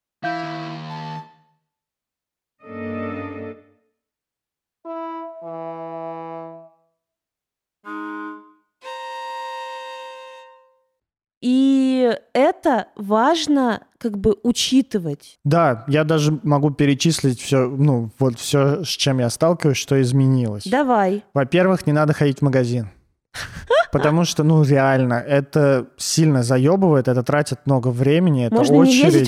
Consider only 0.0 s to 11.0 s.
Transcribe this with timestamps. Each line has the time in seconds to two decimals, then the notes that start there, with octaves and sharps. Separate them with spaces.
0.24 E3 E4 F5 G6
0.43 D#2
0.90 A5
2.60 G2 A#3 C#4 D4 A4 D#5
4.86 E4 E5
5.44 E3
7.86 G#3 D#4
8.82 C5 A#5